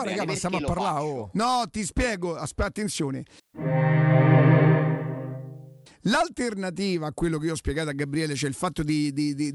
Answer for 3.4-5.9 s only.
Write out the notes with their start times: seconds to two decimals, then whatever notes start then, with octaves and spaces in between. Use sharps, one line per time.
3.58 C3 D#3